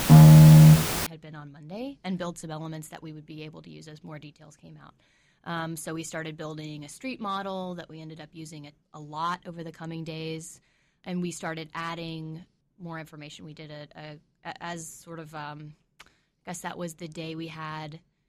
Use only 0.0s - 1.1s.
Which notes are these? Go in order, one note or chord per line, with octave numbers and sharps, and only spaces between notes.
D#2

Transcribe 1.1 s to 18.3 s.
had been on Monday and build some elements that we would be able to use as more details came out. Um, so we started building a street model that we ended up using a, a lot over the coming days, and we started adding more information. We did a, a, as sort of um, guess that was the day we had